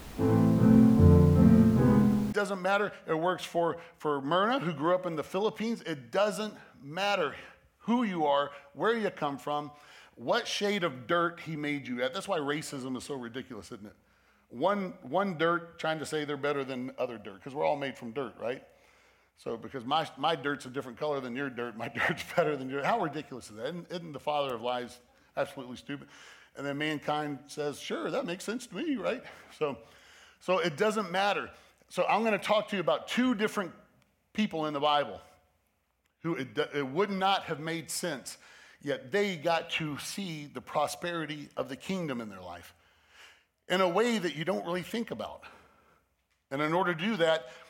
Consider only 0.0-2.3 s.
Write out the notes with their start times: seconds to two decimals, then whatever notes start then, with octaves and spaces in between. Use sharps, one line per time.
0.17 A2 E3 A3 C4
0.56 B2 F#3 A3 C4
0.96 F2 D3 F3
1.35 A#2 F3 A3 C4
1.75 C3 D#3 G#3 B3